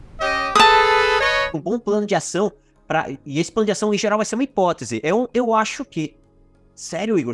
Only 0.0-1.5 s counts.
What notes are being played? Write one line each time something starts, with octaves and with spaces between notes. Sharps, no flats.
C#4 G4 D#5
G#4 A4 B4 A5 D#6
B4 C#5 D#5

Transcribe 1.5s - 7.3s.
um bom plano de ação, e esse plano de ação em geral vai ser uma hipótese. Eu, é eu acho que. Sério, Igor?